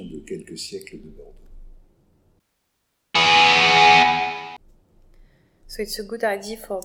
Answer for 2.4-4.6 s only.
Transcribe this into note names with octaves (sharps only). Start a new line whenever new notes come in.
B3 G#4